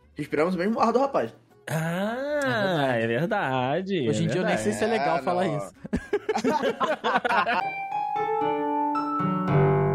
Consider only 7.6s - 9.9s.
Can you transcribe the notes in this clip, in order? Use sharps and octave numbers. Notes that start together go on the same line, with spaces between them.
G5
G#5
A4
D4
E6
F#3
G1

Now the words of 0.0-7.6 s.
respiramos o mesmo ar do rapaz. Ah, é verdade. Hoje em é dia eu nem sei se é legal É, falar não. isso.